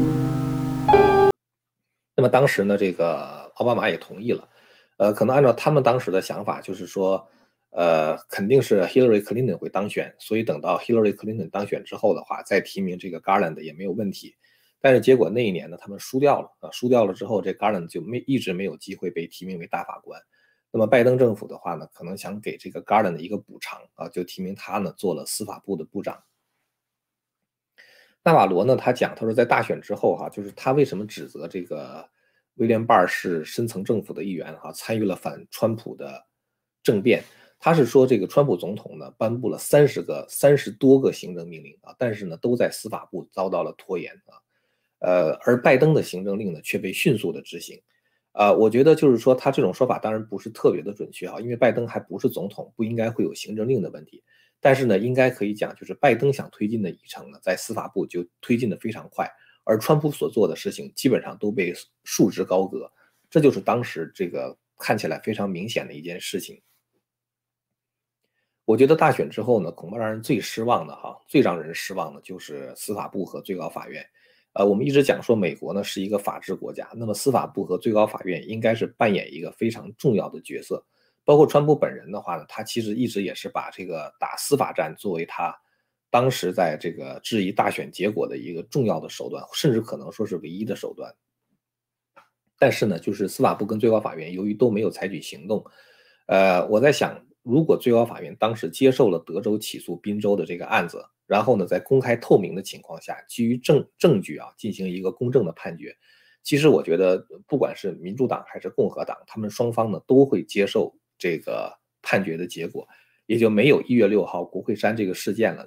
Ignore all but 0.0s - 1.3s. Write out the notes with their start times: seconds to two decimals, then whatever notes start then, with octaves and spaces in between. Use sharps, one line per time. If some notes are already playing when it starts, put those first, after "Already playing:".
Already playing: C3 D#3
0.88 G#5
0.93 G4 G5